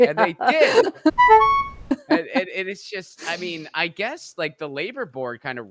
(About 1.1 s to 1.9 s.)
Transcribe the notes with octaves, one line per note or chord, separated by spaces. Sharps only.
B5
A4
C#6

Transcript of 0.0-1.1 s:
yeah. And they did.